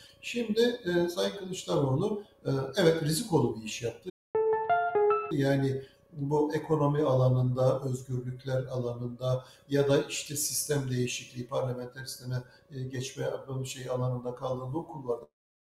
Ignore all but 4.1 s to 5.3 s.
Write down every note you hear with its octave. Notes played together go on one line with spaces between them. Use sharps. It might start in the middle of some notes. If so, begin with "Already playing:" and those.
A4
A5
F5
G#4
E6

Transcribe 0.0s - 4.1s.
Şimdi e, Sayın Kılıçdaroğlu e, evet rizikolu bir iş yaptı.